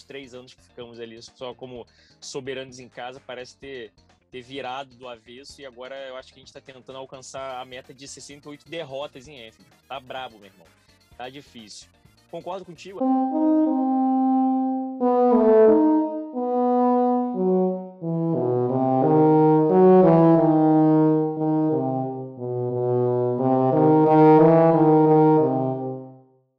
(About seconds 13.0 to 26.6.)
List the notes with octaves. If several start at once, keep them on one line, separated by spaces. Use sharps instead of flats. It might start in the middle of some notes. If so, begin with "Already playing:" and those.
Already playing: C4
D#4
C4
B3
A3
D#4
B3
F#3
E3
B2
C3
D#3
F#3
E3
D#3
D#3
C3
B2
B2
C3
D#3
D#3
E3
D#3
D#3
C3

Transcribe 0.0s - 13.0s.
três anos que ficamos ali só como soberanos em casa, parece ter, ter virado do avesso e agora eu acho que a gente está tentando alcançar a meta de 68 derrotas em Enfield. Tá brabo, meu irmão. Tá difícil. Concordo contigo,